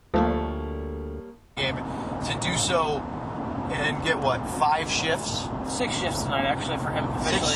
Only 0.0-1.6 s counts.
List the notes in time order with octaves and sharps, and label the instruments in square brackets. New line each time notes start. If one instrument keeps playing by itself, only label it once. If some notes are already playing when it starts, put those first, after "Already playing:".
[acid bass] D2 [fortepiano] F3 A3 [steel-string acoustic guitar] G3 A#3 C#5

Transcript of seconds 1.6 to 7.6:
game. To do so and get what five shifts, Six shifts tonight, actually, for him six, officially.